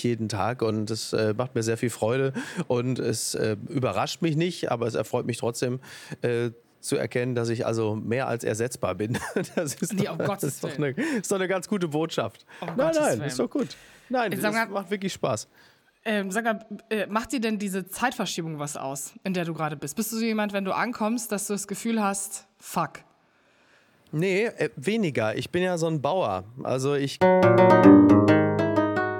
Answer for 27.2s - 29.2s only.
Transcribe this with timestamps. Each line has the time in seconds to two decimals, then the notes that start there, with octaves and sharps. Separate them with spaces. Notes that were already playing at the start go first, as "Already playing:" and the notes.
27.21 F#3
27.43 A#2
27.58 F#3
27.70 D#4
27.83 G2
28.09 G#2
28.28 D#3
28.59 E4
28.76 D#4
28.96 F#4